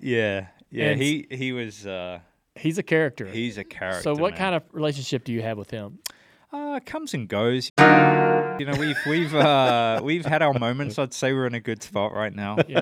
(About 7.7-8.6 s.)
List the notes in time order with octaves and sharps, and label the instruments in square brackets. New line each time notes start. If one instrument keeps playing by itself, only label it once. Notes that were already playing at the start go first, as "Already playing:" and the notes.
[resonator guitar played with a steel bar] D3 F#3 A#3 D#4 F4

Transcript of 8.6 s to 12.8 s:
You know, we've we've uh, we've had our moments. I'd say we're in a good spot right now. Yeah.